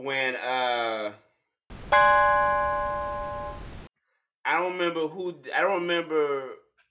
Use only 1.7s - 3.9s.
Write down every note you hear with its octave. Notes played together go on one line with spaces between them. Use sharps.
D5 G#5 C6 F#6 G#6 C7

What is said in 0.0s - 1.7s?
When uh,